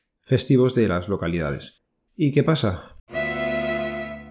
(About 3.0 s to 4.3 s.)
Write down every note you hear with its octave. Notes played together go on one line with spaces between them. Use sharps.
D2 B3 F4 E5